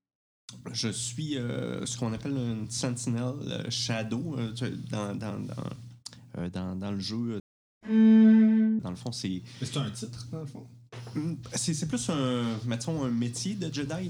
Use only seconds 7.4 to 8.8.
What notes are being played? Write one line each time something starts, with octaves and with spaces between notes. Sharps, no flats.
A3